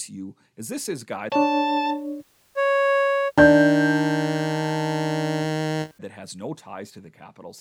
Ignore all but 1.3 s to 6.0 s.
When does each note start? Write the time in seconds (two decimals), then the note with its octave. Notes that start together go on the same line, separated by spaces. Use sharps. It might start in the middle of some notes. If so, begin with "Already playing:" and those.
1.32 D4 C#5 A5
2.57 C#5
3.38 D#3 D4 G6